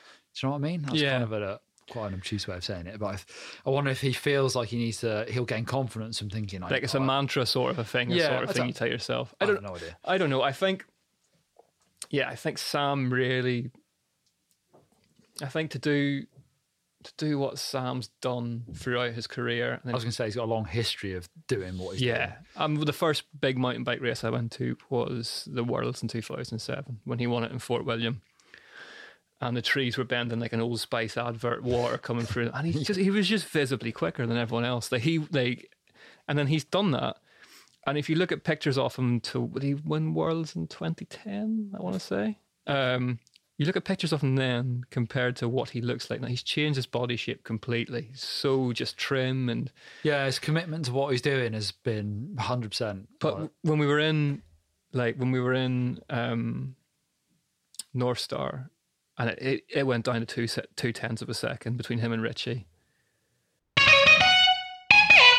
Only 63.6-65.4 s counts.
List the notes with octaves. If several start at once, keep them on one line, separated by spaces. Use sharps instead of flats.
C#5
D#5
C#5
D#5
F#5
G#5
G#5
B4